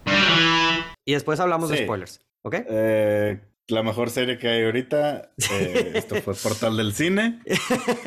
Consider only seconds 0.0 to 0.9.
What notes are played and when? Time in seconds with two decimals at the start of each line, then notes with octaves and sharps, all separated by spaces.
0.07 G2
0.14 G3
0.22 F#3
0.29 E3